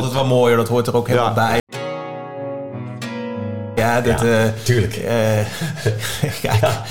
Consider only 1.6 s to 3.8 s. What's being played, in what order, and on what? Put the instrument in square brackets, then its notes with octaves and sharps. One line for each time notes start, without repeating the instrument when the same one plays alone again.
[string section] B2 D#3 [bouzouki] F#3 C#4 G#4
[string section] A#2 C#3
G#2 B2
[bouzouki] A#3 C#4 E4 B4
[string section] G#2